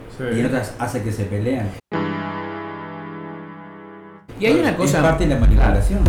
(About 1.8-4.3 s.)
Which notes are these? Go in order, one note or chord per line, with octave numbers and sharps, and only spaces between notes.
G2 E3 G#3